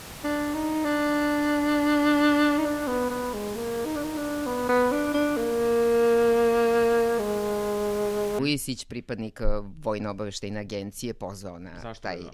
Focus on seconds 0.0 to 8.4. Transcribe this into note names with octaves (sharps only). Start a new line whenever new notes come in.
D4
D#4
D4
D#4
D4
B3
B3
G#3
A#3
D#4
D4
D#4
D4
B3
B3
D4
D4
A#3
G#3